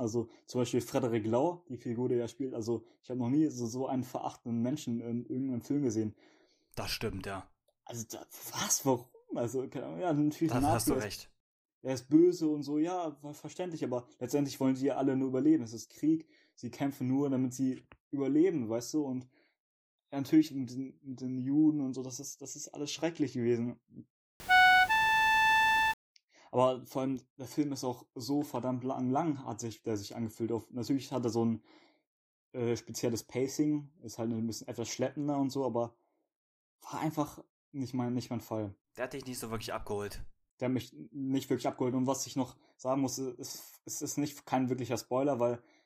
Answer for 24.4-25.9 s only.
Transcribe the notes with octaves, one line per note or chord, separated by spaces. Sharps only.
F#5
A5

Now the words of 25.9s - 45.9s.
Aber vor allem, der Film ist auch so verdammt lang, lang hat sich, der sich angefühlt. Auf, natürlich hat er so ein äh, spezielles Pacing, ist halt ein bisschen etwas schleppender und so, aber war einfach nicht mein, nicht mein Fall. Der hat dich nicht so wirklich abgeholt. Der hat mich nicht wirklich abgeholt. Und was ich noch sagen muss, ist, es ist nicht kein wirklicher Spoiler, weil